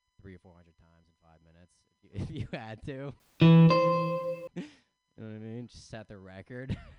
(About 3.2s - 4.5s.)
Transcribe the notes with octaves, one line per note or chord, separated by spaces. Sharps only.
E3
C5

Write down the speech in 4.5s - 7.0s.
you know what I mean? Just set the record